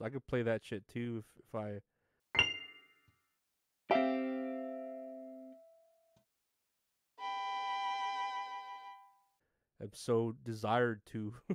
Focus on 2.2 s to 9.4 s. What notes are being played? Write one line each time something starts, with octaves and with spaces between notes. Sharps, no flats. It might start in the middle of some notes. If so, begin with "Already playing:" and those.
C7 F7
C4 G4 E5 F5
G5 B5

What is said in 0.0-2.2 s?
I could play that shit too if, if I